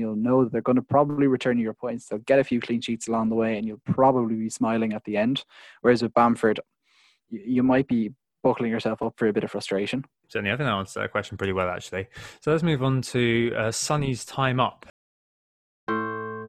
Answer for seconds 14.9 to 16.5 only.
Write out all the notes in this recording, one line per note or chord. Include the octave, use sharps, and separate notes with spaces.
A2 C6 C#6 G6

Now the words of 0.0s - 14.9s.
you'll know that they're going to probably return you your points. They'll get a few clean sheets along the way and you'll probably be smiling at the end. Whereas with Bamford, you might be buckling yourself up for a bit of frustration. Certainly, I think that answered that question pretty well, actually. So let's move on to uh, Sonny's time up.